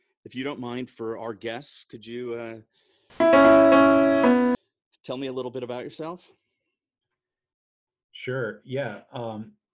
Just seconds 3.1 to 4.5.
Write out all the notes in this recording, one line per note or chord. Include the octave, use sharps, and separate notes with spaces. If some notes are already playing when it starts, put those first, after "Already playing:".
E4
C#4
E4
C#4
B3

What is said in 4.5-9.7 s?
tell me a little bit about yourself? Sure. Yeah. Um,